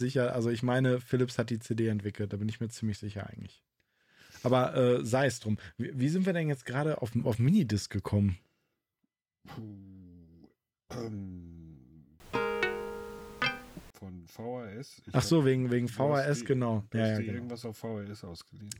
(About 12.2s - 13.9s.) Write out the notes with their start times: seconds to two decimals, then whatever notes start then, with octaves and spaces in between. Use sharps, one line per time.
12.33 G#3 A#4
12.63 F#4
13.42 B3 C5 G5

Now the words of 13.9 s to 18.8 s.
von VHS. Ich Ach so, wegen, wegen VHS, die, genau. Du ja, ja, genau. irgendwas auf VHS ausgeliehen.